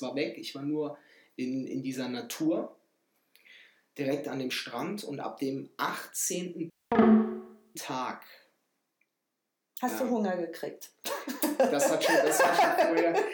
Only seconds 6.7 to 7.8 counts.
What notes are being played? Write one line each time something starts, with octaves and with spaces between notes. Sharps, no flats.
A3 A#3 F#4 G#4